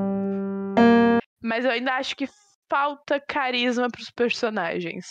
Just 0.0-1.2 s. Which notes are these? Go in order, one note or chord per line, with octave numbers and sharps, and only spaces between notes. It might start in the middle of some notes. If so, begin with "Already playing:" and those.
Already playing: G3
A#3